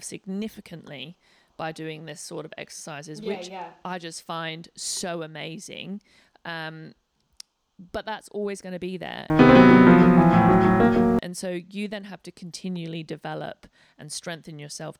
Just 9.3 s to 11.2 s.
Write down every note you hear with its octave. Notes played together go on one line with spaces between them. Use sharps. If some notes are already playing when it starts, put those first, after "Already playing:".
Already playing: D#3
C3 B3
C4
F#3 B3
F#3
F3
F3
E3
A2
F#3
F#3
F#3 A#3
F#3 A#3